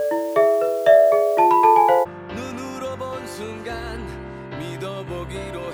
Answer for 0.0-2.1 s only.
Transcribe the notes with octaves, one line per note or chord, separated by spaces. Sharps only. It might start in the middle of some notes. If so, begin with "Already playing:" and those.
Already playing: A4 D5
E4
G#4 E5
B4
D5 E5
G#4
F4 A5
B5
A4 A5
G#5
C5 F5